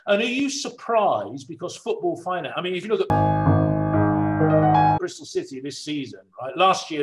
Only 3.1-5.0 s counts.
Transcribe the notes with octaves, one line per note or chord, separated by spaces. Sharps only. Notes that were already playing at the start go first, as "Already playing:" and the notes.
Already playing: G#1 G#5
G#1
G#2
D#3
D#5
F#5
G#5